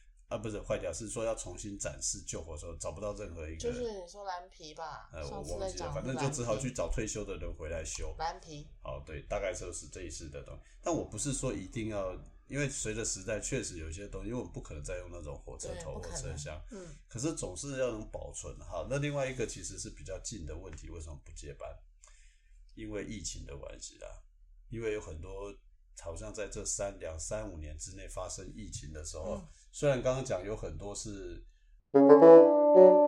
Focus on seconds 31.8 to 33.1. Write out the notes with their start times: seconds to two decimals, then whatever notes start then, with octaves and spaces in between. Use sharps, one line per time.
31.95 C#3 C#4
32.09 D3
32.22 E3
32.36 D4
32.76 F#3